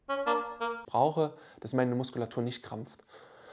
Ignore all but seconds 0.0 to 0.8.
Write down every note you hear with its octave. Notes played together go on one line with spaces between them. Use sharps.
C#4
A#3 D4
A#3